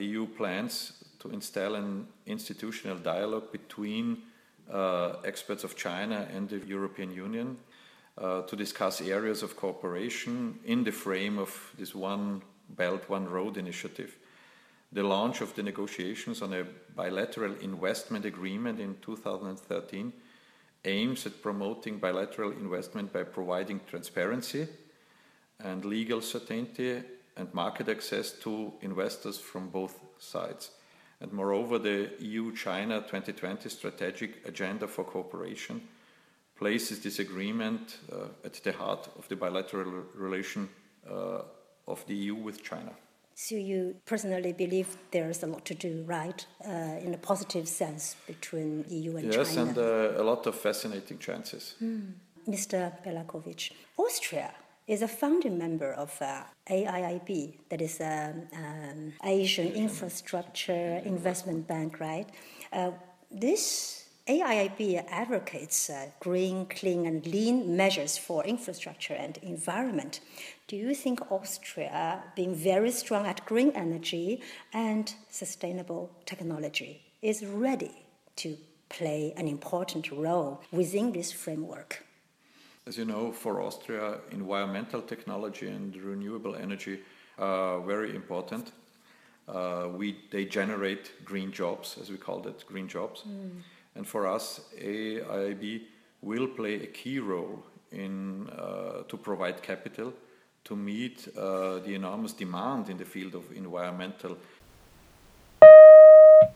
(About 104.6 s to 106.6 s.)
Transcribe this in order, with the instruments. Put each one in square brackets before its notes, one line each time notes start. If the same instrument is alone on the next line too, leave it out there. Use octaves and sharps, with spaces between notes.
[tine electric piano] D#5